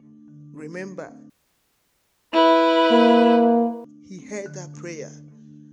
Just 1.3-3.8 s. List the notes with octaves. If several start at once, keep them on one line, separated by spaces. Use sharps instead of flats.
E4 B4
A#3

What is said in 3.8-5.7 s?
He heard that prayer.